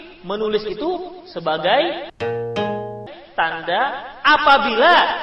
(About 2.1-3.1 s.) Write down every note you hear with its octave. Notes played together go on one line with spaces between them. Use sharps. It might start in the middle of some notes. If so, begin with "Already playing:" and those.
A#2
G#3